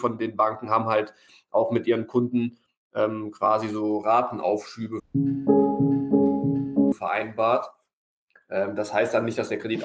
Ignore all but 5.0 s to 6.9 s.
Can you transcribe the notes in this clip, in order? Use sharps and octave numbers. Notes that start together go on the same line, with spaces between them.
C#3
G#3 C#4 G#4
C#3
G#3 C#4 G#4
C#3
G#3 C#4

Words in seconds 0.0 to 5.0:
von den Banken haben halt auch mit ihren Kunden ähm, quasi so Ratenaufschübe